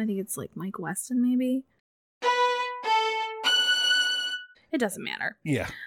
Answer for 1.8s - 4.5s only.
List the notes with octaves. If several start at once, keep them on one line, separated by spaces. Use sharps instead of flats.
B4
A4
F#6